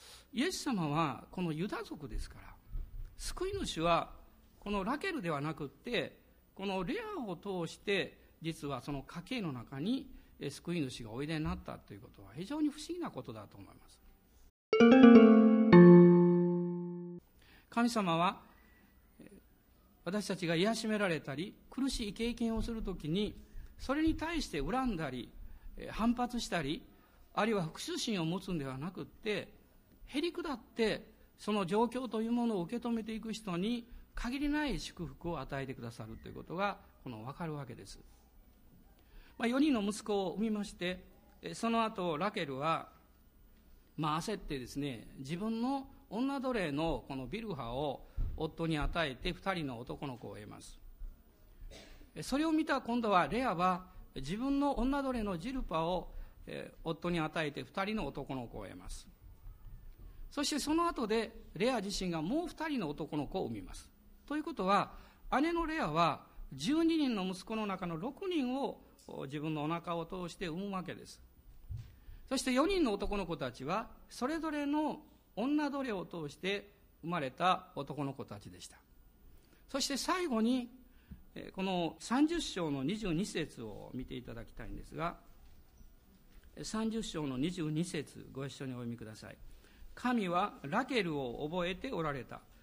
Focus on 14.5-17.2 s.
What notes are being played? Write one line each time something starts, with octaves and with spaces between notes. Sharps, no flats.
A4
A#3 A#4
C4 C5
A#3 A#4
A3 A4
F3 F4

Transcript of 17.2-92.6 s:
神様は私たちが癒しめられたり苦しい経験をするときにそれに対して恨んだり反発したりあるいは復讐心を持つんではなくってへりくだってその状況というものを受け止めていく人に限りない祝福を与えてくださるということがこの分かるわけです、まあ、4人の息子を産みまして その後ラケルは、まあ、焦ってですね自分の女奴隷のこのビルハを 夫に与えて2人の男の子を得ます。それを見た今度はレアは自分の女奴隷のジルパを 夫に与えて2人の男の子を得ます。そしてその後でレア自身がもう2人の男の子を産みます。ということは 姉のレアは12人の息子の中の6人を 自分のお腹を通して産むわけです。そして4人の男の子たちはそれぞれの 女奴隷を通して生まれた男の子たちでした。そして最後に この30章の22節を見ていただきたいんですが 30章の22節ご一緒にお読みください。神はラケルを覚えておられた。